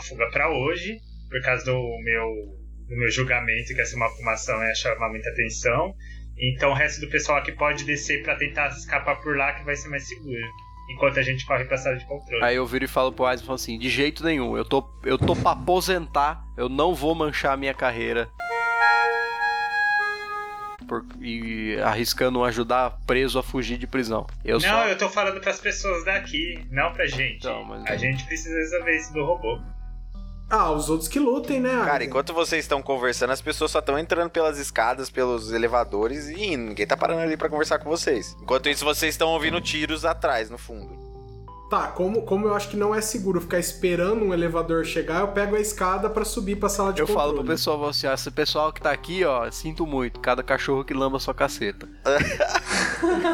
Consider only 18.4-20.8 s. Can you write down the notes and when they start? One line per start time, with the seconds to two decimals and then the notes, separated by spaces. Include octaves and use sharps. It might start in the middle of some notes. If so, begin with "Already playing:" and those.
Already playing: F5
18.50 A#4
18.81 G#5
19.10 G#5
19.40 G#5
19.70 G#5
20.00 G#4
20.30 G#4
20.60 G#4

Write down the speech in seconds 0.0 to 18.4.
fuga pra hoje, por causa do meu, do meu julgamento, que essa uma fumação ia chamar muita atenção. Então o resto do pessoal aqui pode descer pra tentar escapar por lá, que vai ser mais seguro. Enquanto a gente corre pra sala de controle. Aí eu viro e falo pro Aizen e falo assim, de jeito nenhum, eu tô, eu tô pra aposentar, eu não vou manchar a minha carreira